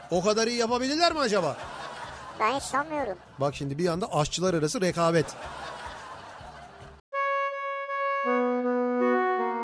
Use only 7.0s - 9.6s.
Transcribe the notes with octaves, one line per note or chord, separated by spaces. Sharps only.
C#5
C#5
C#5
B3
B3
F#4
A#3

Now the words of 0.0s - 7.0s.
O kadar iyi yapabilirler mi acaba? Ben hiç sanmıyorum. Bak şimdi bir anda aşçılar arası rekabet.